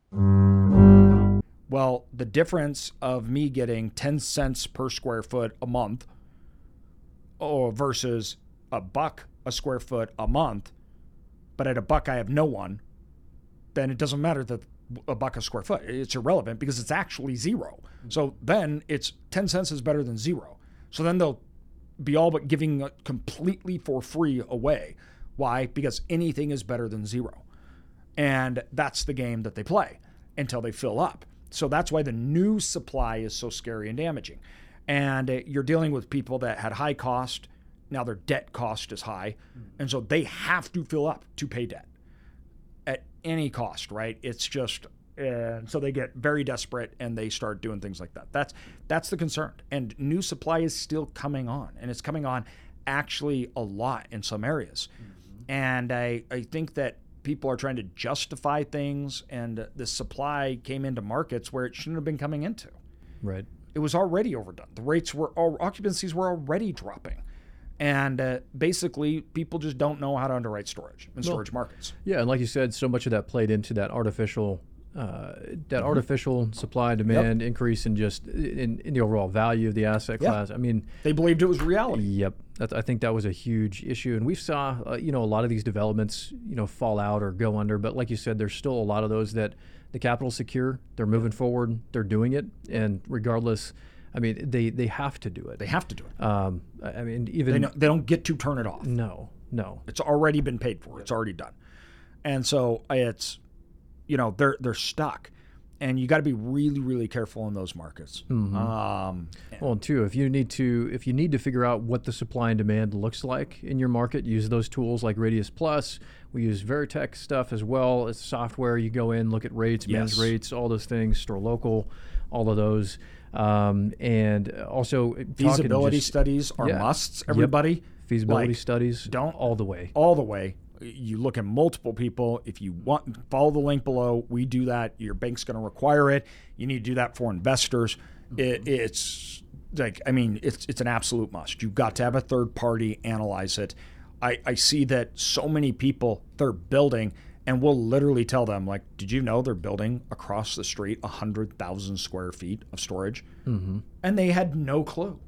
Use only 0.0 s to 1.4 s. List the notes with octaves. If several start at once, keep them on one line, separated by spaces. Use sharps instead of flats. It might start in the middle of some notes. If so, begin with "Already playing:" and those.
G2
G1 G3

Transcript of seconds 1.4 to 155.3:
well, the difference of me getting 10 cents per square foot a month or versus a buck a square foot a month, but at a buck I have no one, then it doesn't matter that a buck a square foot. It's irrelevant because it's actually zero. So then it's 10 cents is better than zero. So then they'll be all but giving completely for free away. Why? Because anything is better than zero. And that's the game that they play until they fill up. So that's why the new supply is so scary and damaging. And uh, you're dealing with people that had high cost. Now their debt cost is high. Mm. And so they have to fill up to pay debt at any cost, right? It's just and so they get very desperate and they start doing things like that. That's that's the concern. And new supply is still coming on, and it's coming on actually a lot in some areas. Mm-hmm. And I I think that people are trying to justify things, and the supply came into markets where it shouldn't have been coming into. Right. It was already overdone. The rates were all occupancies were already dropping. And uh, basically, people just don't know how to underwrite storage and storage markets. Yeah, and like you said, so much of that played into that artificial, uh, that artificial supply demand increase in just in, in the overall value of the asset Yep. class. I mean, They believed it was reality. Yep, that's, I think that was a huge issue, and we saw uh, you know a lot of these developments you know fall out or go under. But like you said, there's still a lot of those that the capital secure, they're moving forward, they're doing it, and regardless, I mean they they have to do it. They have to do it. Um, I mean even They, know, they don't get to turn it off. no no It's already been paid for. It's already done. And so it's, you know, they're they're stuck, and you got to be really really careful in those markets. Um, Well, and two, if you need to, if you need to figure out what the supply and demand looks like in your market, use those tools like Radius Plus. We use Veritech stuff as well. It's software. You go in, look at rates, manage Yes. rates, all those things. Store local, all of those, um, and also feasibility just studies are yeah. musts. Yep. Everybody feasibility like, studies. don't- all the way. all the way. You look at multiple people. If you want, follow the link below. We do that. Your bank's going to require it. You need to do that for investors. It, it's like, I mean, it's it's an absolute must. You've got to have a third party analyze it. I, I see that so many people they're building, and we'll literally tell them like, did you know they're building across the street a hundred thousand square feet of storage, mm-hmm. and they had no clue.